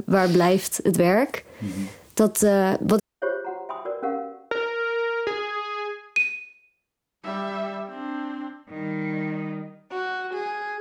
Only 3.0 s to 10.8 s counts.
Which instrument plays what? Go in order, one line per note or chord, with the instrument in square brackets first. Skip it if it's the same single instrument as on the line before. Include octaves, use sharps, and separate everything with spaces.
[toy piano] F4 G4 G#4 C5 C#5 E5
F#4 F#5 A#5
E5 G5 G#5 B5 C6 D#6
F#4 A#4 B4 D5
C#4 G4 A#4 F5 F#5
[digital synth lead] A#4
G#4
[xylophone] D#7
[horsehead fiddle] G3 E5
C4 D4
[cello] D#3 G3
[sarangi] F#4
G#4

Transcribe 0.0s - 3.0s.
waar blijft het werk? Dat, eh, wat